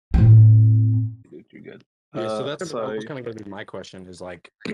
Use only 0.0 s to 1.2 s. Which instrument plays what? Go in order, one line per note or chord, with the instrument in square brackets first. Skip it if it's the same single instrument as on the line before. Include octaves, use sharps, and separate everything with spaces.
[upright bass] A2 C4